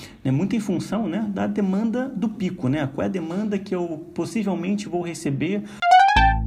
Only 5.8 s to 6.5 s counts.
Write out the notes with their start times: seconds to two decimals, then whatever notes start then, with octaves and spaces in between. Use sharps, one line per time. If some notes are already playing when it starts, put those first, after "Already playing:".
5.82 F5
5.91 F#5
5.99 G5
6.08 G#5
6.16 A1 G5 A5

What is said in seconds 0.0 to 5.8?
né? muito em função né? da demanda do pico. Né? Qual é a demanda que eu possivelmente vou receber